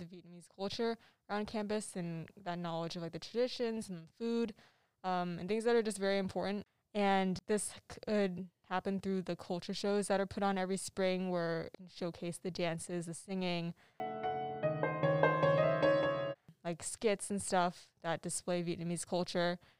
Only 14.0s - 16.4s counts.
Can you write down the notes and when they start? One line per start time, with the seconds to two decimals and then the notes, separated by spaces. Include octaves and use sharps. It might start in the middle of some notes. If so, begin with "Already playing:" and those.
Already playing: A3 E5 F#5
14.23 A3 F#5
14.63 D#3 D#5
14.83 C5
15.03 D#3 C#5
15.23 C5
15.43 D#3 C#5
15.57 D#5
15.63 E5
15.83 D#4 C#5
16.03 C#5